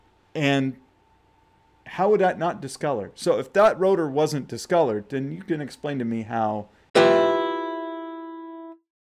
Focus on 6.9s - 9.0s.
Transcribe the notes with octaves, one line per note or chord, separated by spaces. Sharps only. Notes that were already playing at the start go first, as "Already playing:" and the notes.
E4 F4 G4 B4 E5